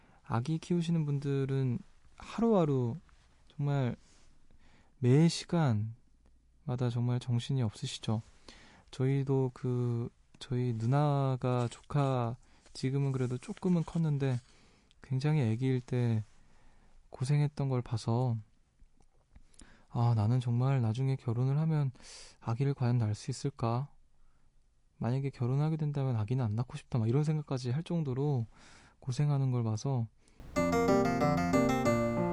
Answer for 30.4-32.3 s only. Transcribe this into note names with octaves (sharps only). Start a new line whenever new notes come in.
F2 D4
A#3
C3 G3 A#3
F3
F2 D3
F3
C3 A#3 D4
C4
A#2 D4
F3